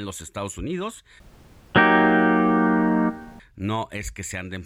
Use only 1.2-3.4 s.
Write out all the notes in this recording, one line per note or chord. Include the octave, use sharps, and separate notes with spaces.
F#3 A#3 D#4 G4